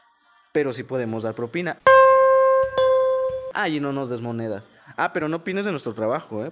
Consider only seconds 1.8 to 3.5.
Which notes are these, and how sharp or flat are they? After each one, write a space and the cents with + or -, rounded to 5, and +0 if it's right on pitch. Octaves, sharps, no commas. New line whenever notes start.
C5 +20
C5 -5